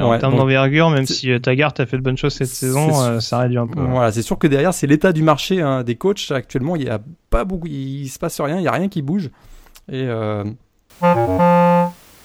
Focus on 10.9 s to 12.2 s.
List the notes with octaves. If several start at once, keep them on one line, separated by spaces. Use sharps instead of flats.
F3
A#2
F#2
F3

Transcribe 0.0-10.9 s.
en termes d'envergure, même si euh, Taggart a fait de bonnes choses cette saison, euh, ça réduit un peu. Voilà, c'est sûr que derrière, c'est l'état du marché hein, des coachs. Actuellement, il y a pas beaucoup, il, se passe rien, il y a rien qui bouge. Et euh,